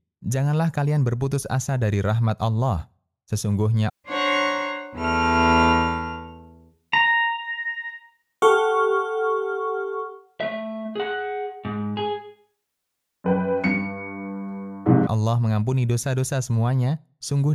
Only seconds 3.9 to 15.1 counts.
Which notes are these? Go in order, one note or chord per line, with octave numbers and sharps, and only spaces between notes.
D4 C5 C#5 F#5 A#5
E2 A3 F6
A#5
G4 A4 F#5 C#6 F6
A3 E5
G#4 F#5
G#2
G#4
F#2 B4 G5
G2 C#7
A#1 G#2 C3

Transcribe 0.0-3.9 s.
janganlah kalian berputus asa dari rahmat Allah. Sesungguhnya